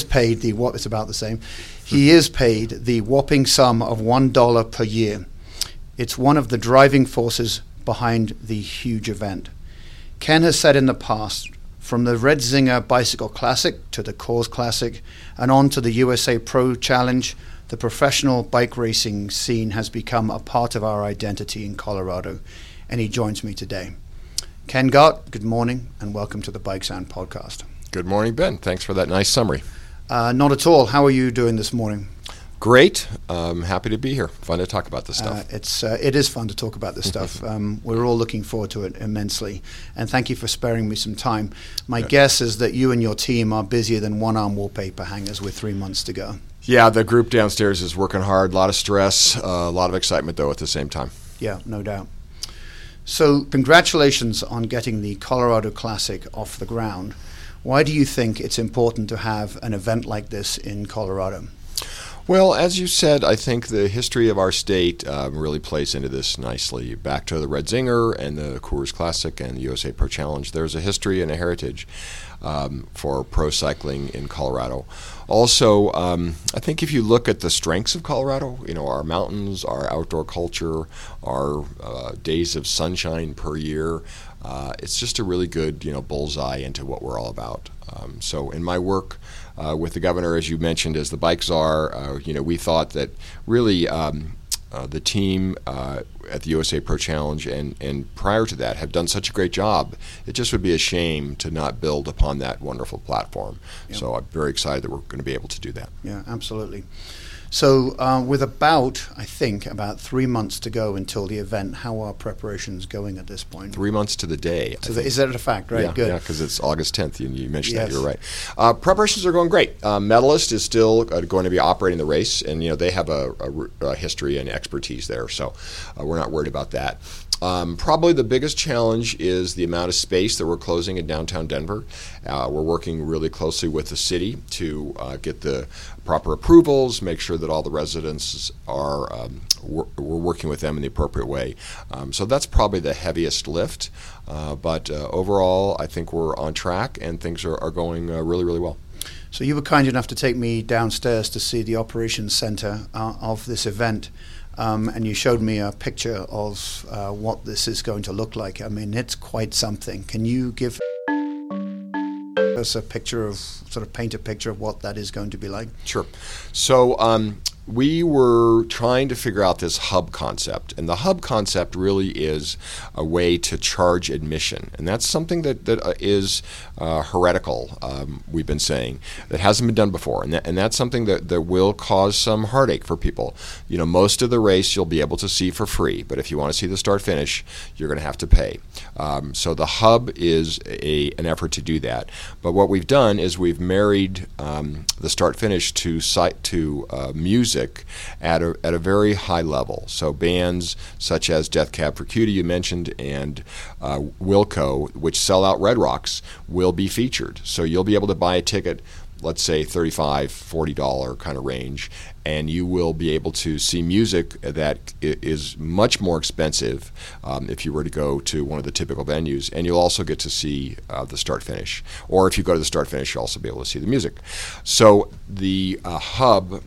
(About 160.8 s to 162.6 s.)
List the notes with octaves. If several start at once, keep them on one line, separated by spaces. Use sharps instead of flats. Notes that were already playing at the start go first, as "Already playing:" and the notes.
Already playing: B4 D5
D4
G3
D4
G3 A4 C5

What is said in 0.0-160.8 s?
paid the what? It's about the same. He hmm. is paid the whopping sum of one dollar per year. It's one of the driving forces behind the huge event. Ken has said in the past from the Red Zinger Bicycle Classic to the Coors Classic and on to the USA Pro Challenge, the professional bike racing scene has become a part of our identity in Colorado, and he joins me today. Ken Gart, good morning, and welcome to the Bikes and Podcast. Good morning, Ben. Thanks for that nice summary. Uh, not at all. How are you doing this morning? Great. Um, happy to be here. Fun to talk about this stuff. Uh, it's uh, it is fun to talk about this stuff. Um, we're all looking forward to it immensely, and thank you for sparing me some time. My yeah. guess is that you and your team are busier than one-arm wallpaper hangers with three months to go. Yeah, the group downstairs is working hard. A lot of stress, uh, a lot of excitement though at the same time. Yeah, no doubt. So, congratulations on getting the Colorado Classic off the ground. Why do you think it's important to have an event like this in Colorado? Well, as you said, I think the history of our state um, really plays into this nicely. Back to the Red Zinger and the Coors Classic and the USA Pro Challenge, there's a history and a heritage um, for pro cycling in Colorado. Also, um, I think if you look at the strengths of Colorado, you know, our mountains, our outdoor culture, our uh, days of sunshine per year, uh, it's just a really good, you know, bullseye into what we're all about. Um, so, in my work, uh, with the governor, as you mentioned, as the bike czar, uh, you know, we thought that really um, uh, the team uh, at the USA Pro Challenge and, and prior to that have done such a great job. It just would be a shame to not build upon that wonderful platform. Yep. So I'm very excited that we're going to be able to do that. Yeah, absolutely. So, uh, with about, I think, about three months to go until the event, how are preparations going at this point? Three months to the day. The, is that a fact? Right, yeah, good. Yeah, because it's August 10th. You, you mentioned yes. that. You're right. Uh, preparations are going great. Uh, Medalist is still uh, going to be operating the race, and you know they have a, a, a history and expertise there, so uh, we're not worried about that. Um, probably the biggest challenge is the amount of space that we're closing in downtown Denver. Uh, we're working really closely with the city to uh, get the proper approvals, make sure that all the residents are, um, we're, we're, working with them in the appropriate way. Um, so that's probably the heaviest lift. Uh, but uh, overall, I think we're on track and things are, are going uh, really, really well. So you were kind enough to take me downstairs to see the operations center uh, of this event. Um, and you showed me a picture of uh, what this is going to look like. I mean, it's quite something. Can you give